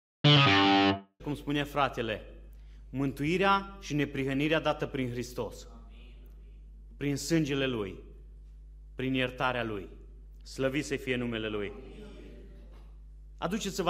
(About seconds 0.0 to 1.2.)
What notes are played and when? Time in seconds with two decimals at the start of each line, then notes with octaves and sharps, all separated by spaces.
0.25 D3
0.36 C#3
0.47 G2